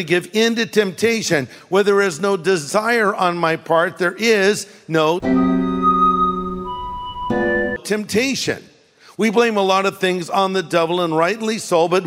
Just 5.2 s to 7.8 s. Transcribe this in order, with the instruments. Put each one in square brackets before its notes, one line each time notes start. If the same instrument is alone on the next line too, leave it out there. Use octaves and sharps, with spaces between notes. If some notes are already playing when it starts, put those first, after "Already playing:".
[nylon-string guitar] F#3 C4 G4 [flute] E5
[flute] D#6
B5
[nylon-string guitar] G#3 B3 F4 [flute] D5